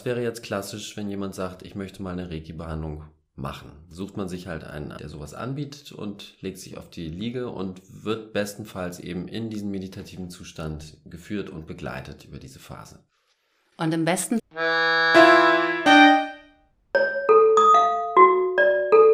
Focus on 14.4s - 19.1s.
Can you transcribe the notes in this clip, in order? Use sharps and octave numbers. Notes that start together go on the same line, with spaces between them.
E3
E4 F4 E5
D4 D#5 G5
C#5
A4
D#6
F5
F#4
D5
A4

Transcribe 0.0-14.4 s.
wäre jetzt klassisch, wenn jemand sagt, ich möchte mal eine Reiki-Behandlung machen. Sucht man sich halt einen, der sowas anbietet und legt sich auf die Liege und wird bestenfalls eben in diesen meditativen Zustand geführt und begleitet über diese Phase. Und im besten